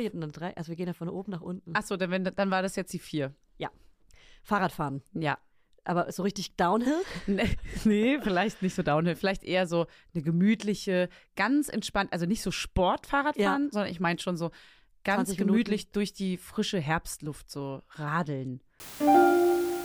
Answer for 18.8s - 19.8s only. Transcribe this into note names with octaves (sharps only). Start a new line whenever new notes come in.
D4
G5
F4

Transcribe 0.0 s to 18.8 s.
jeder hat eine drei. Also wir gehen ja von oben nach unten. Ach so, dann, wenn, dann war das jetzt die vier. Ja. Fahrradfahren. Ja. Aber so richtig Downhill? Nee, nee, vielleicht nicht so Downhill. Vielleicht eher so eine gemütliche, ganz entspannt, also nicht so Sportfahrradfahren, Ja. sondern ich meine schon so ganz 20 Minuten. gemütlich durch die frische Herbstluft so radeln.